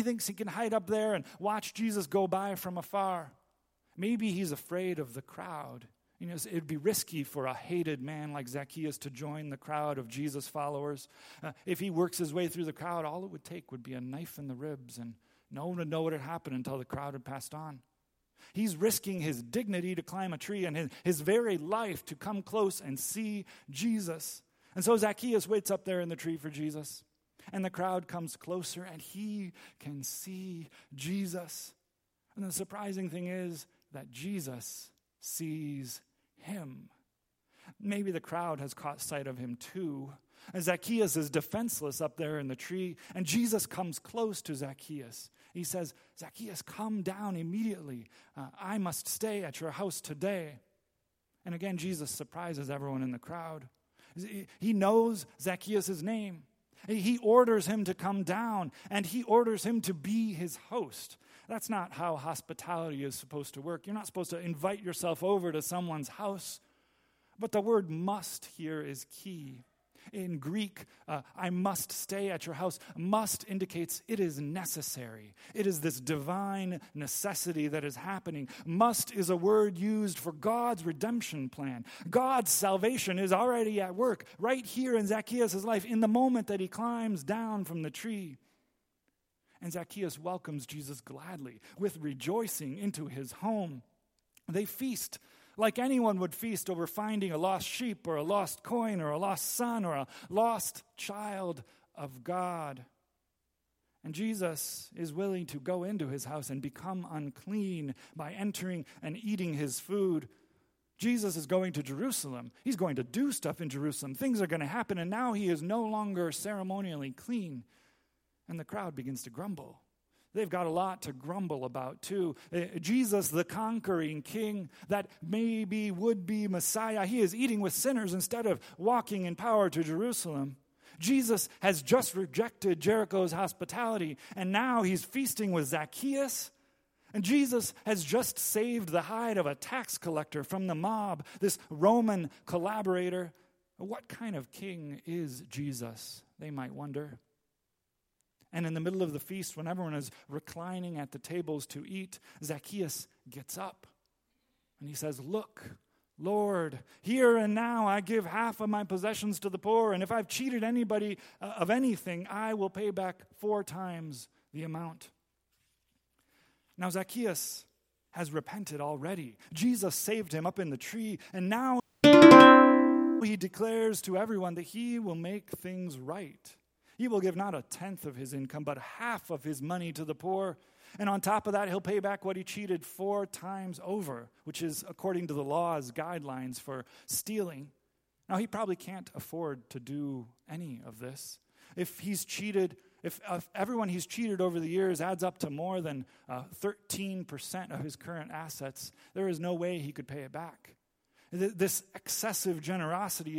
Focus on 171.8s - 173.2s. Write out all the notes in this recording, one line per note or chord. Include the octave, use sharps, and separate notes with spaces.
D4
F4
E4
C4
E5